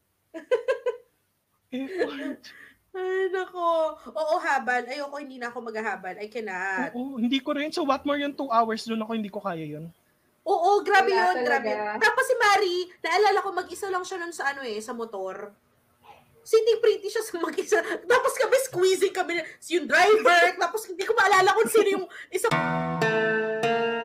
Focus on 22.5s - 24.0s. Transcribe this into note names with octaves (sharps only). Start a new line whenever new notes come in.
E2
A3
A#3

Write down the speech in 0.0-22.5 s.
effort. Ay, nako. Oo, habal. Ayoko, hindi na ako maghahabal. I cannot. Oo, hindi ko rin. So, what more yung two hours doon ako, hindi ko kaya yun. Oo, grabe Wala yun, talaga. grabe. Tapos si Mari, naalala ko mag-isa lang siya nun sa ano eh, sa motor. Sitting pretty siya sa mag-isa. Tapos kami squeezing kami, si yung driver, tapos hindi ko maalala kung sino yung isa